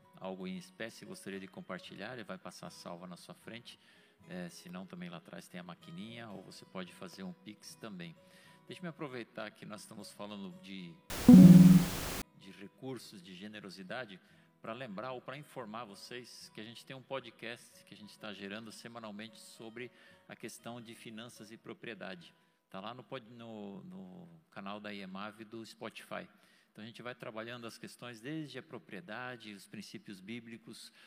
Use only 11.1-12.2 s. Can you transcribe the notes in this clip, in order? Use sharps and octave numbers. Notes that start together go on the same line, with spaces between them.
E3 F#3 B3 C#4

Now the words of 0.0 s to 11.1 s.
algo em espécie gostaria de compartilhar, ele vai passar a salva na sua frente. É, se não, também lá atrás tem a maquininha, ou você pode fazer um Pix também. Deixe-me aproveitar que nós estamos falando de,